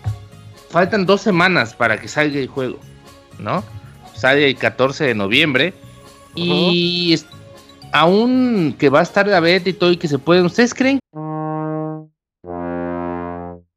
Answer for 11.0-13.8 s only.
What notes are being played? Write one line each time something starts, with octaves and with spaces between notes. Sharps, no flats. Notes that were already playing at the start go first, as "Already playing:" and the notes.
D#3
F2